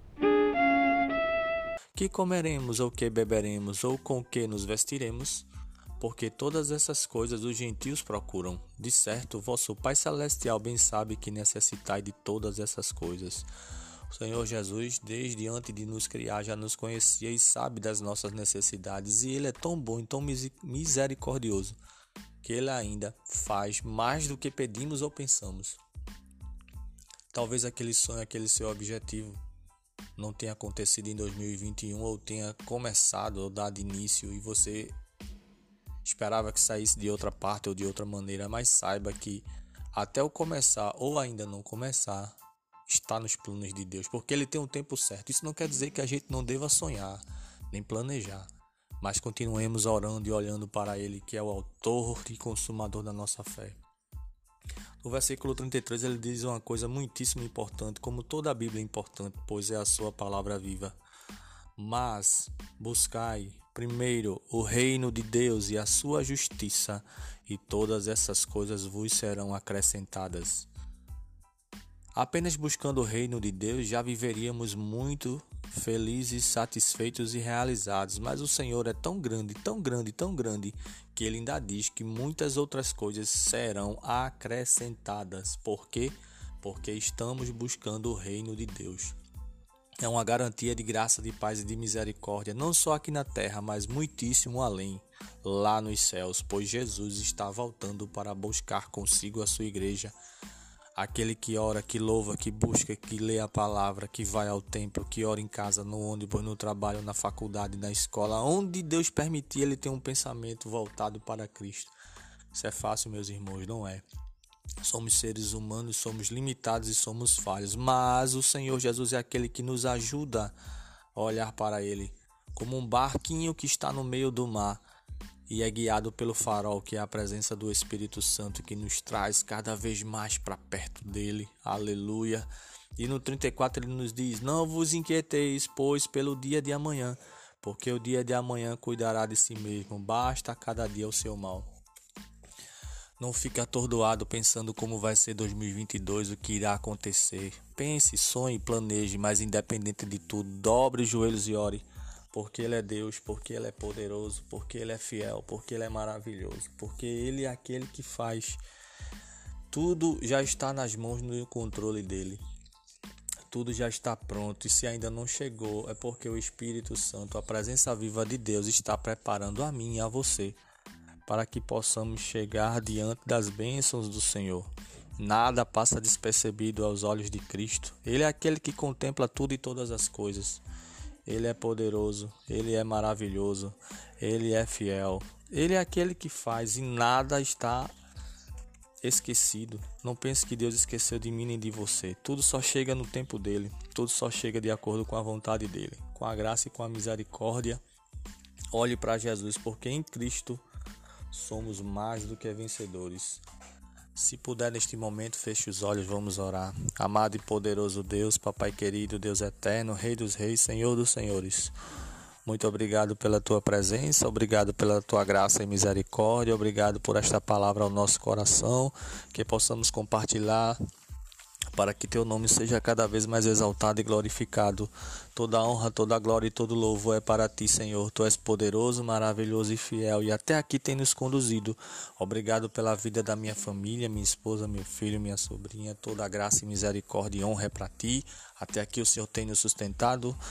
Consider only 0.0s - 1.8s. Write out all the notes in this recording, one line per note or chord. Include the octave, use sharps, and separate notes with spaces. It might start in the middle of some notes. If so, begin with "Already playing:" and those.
D4 G#4
C#4 F5
E5